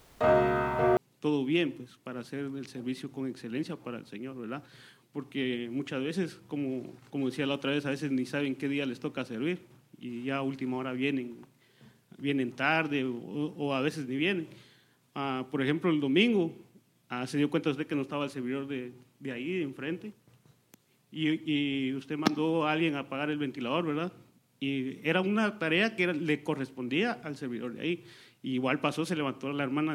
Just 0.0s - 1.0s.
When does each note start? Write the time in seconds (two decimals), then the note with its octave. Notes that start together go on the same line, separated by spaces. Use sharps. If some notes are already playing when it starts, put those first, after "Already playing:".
0.21 C#2 B2 A#3 D#5
0.78 B2 A#3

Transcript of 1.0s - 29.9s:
todo bien, pues para hacer el servicio con excelencia para el Señor, ¿verdad? Porque muchas veces, como, como decía la otra vez, a veces ni saben qué día les toca servir y ya a última hora vienen, vienen tarde o, o a veces ni vienen. Ah, por ejemplo, el domingo ah, se dio cuenta usted que no estaba el servidor de, de ahí, de enfrente, y, y usted mandó a alguien a apagar el ventilador, ¿verdad? Y era una tarea que era- le correspondía al servidor de ahí. Y igual pasó, se levantó la hermana